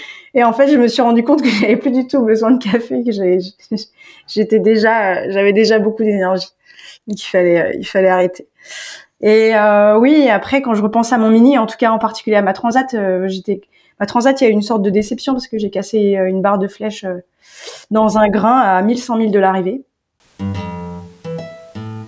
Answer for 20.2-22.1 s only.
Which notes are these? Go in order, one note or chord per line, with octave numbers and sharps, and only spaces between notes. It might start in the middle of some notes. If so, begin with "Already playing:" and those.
G2
F2
E3
E5
A2